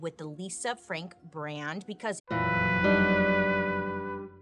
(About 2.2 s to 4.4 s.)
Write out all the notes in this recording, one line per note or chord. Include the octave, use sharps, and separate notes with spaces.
F#1 F2 A#2 E3 F#3 B4
G3 D4 D#4